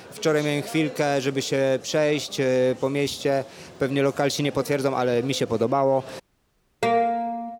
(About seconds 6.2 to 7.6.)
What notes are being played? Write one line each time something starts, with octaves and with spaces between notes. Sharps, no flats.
A#3